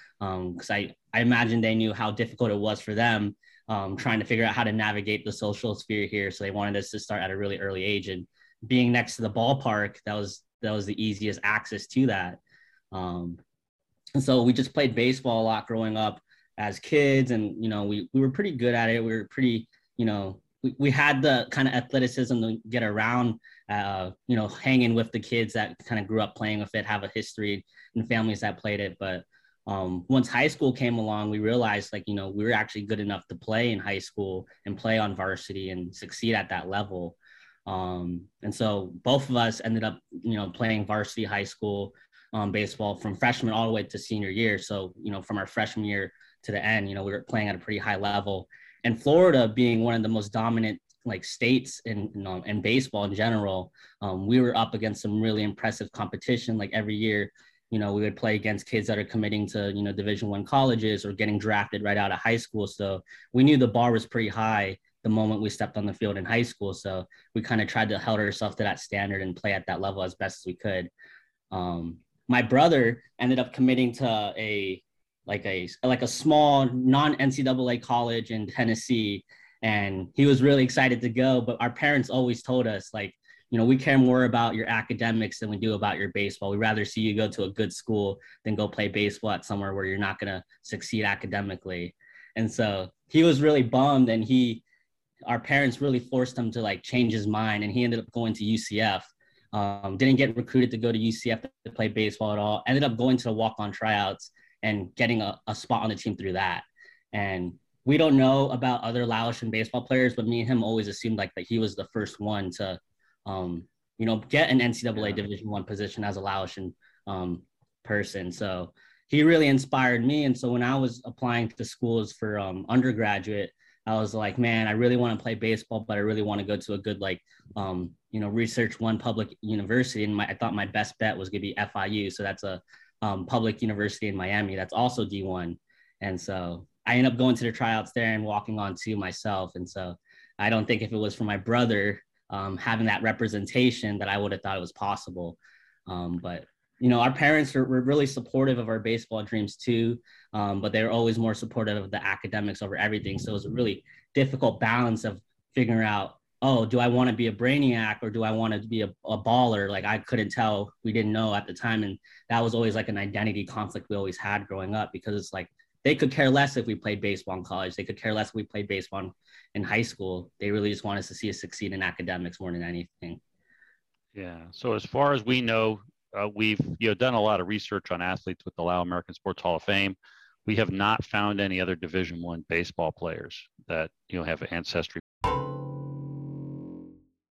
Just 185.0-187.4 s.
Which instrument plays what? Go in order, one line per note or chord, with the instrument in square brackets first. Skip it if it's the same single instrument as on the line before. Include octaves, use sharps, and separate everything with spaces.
[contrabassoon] F1 [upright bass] C#3 [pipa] C4 A4 B4 [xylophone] B5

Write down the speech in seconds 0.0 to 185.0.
Because um, I, I imagine they knew how difficult it was for them um, trying to figure out how to navigate the social sphere here. So they wanted us to start at a really early age, and being next to the ballpark, that was that was the easiest access to that. Um, and so we just played baseball a lot growing up as kids, and you know we we were pretty good at it. We were pretty you know we, we had the kind of athleticism to get around, uh, you know, hanging with the kids that kind of grew up playing with it, have a history and families that played it. But um, once high school came along, we realized like, you know, we were actually good enough to play in high school and play on varsity and succeed at that level. Um, and so both of us ended up, you know, playing varsity high school um, baseball from freshman all the way to senior year. So, you know, from our freshman year to the end, you know, we were playing at a pretty high level. And Florida being one of the most dominant like states in you know, in baseball in general, um, we were up against some really impressive competition. Like every year, you know we would play against kids that are committing to you know division one colleges or getting drafted right out of high school. So we knew the bar was pretty high the moment we stepped on the field in high school. So we kind of tried to hold ourselves to that standard and play at that level as best as we could. Um, my brother ended up committing to a like a like a small non ncaa college in tennessee and he was really excited to go but our parents always told us like you know, we care more about your academics than we do about your baseball. We'd rather see you go to a good school than go play baseball at somewhere where you're not going to succeed academically. And so he was really bummed and he, our parents really forced him to like change his mind and he ended up going to UCF. Um, didn't get recruited to go to UCF to play baseball at all. Ended up going to the walk-on tryouts and getting a, a spot on the team through that. And we don't know about other Laotian baseball players, but me and him always assumed like that he was the first one to um, you know, get an NCAA yeah. Division One position as a Laotian um, person. So he really inspired me. And so when I was applying to schools for um, undergraduate, I was like, man, I really want to play baseball, but I really want to go to a good like, um, you know, research one public university. And my, I thought my best bet was going to be FIU. So that's a um, public university in Miami. That's also D1. And so I ended up going to the tryouts there and walking on to myself. And so I don't think if it was for my brother um, having that representation that I would have thought it was possible. Um, but you know, our parents were, were, really supportive of our baseball dreams too, um, but they were always more supportive of the academics over everything. So it was a really difficult balance of figuring out, oh, do I want to be a brainiac or do I want to be a, a baller? Like I couldn't tell, we didn't know at the time, and that was always like an identity conflict we always had growing up because it's like they could care less if we played baseball in college. They could care less if we played baseball in high school. They really just want us to see us succeed in academics more than anything. Yeah. So as far as we know, uh, we've you know done a lot of research on athletes with the Lao American Sports Hall of Fame. We have not found any other Division One baseball players that you know have ancestry